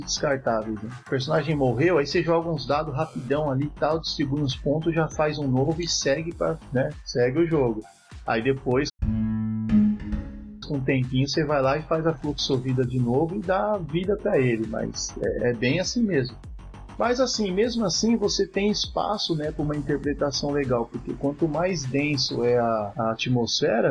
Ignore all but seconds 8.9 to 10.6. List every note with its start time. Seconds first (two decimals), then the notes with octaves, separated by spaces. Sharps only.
9.02 A2
9.69 G#3
10.00 D#4
10.12 C#4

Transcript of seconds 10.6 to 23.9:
com um tempinho, você vai lá e faz a fluxovida de novo e dá vida para ele. Mas é, é, bem assim mesmo. Mas assim, mesmo assim, você tem espaço né, para uma interpretação legal, porque quanto mais denso é a, a, atmosfera,